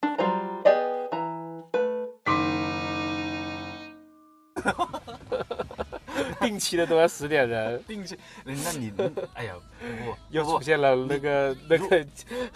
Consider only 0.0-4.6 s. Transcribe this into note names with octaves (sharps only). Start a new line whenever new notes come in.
D4
F#3 G3 F4 C5 A#5
B3 G4 G#4 D5 D#5
E3 A#5
A3 B4
F#1 D#3 D#4 C6 D6 B6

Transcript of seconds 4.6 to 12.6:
吧？定期的都要死点人，定期，那你，哎呀，不 又出现了那个那个，